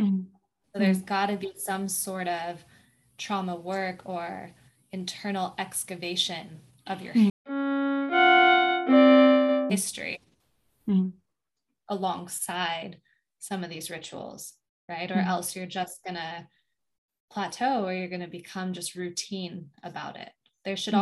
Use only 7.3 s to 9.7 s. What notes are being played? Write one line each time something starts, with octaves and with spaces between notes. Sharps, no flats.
C#4
F4 F#5
C4 D5